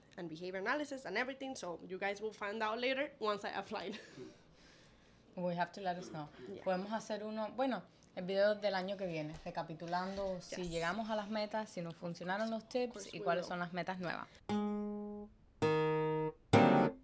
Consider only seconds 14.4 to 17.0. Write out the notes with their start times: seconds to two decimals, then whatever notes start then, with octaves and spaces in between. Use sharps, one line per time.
14.49 G#3
15.62 D#3
16.53 D3 D#3 F#3 G3 A#3 C4